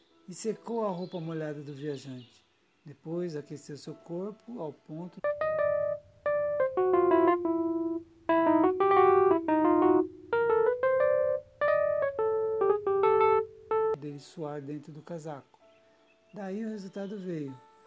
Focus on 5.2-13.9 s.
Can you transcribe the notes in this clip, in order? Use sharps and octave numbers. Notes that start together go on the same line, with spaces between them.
D5
D#5
D5
D5
C5
F#4
F4
E4
F4
E4
E4
D#4
F#4
G4
G4
F#4
E4
D#4
F4
F#4
A#4
A4
B4
C5
D5
D5
D#5
C#5
A4
G4
G#4
G4
A4
A4
A4